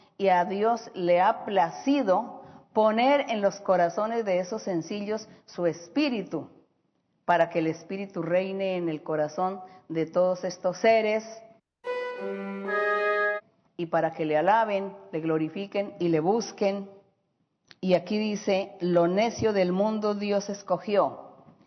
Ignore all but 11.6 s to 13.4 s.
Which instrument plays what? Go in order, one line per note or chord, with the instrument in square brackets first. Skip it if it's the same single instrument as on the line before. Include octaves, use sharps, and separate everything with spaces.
[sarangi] B4
G3
[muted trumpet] G#4 [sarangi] D#5